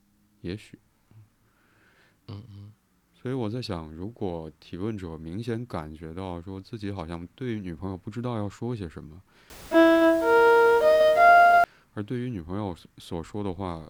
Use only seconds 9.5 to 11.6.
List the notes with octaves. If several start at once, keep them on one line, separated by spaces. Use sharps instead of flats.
E4
A#4
D#5
F5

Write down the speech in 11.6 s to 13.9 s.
而对于女朋友所说的话，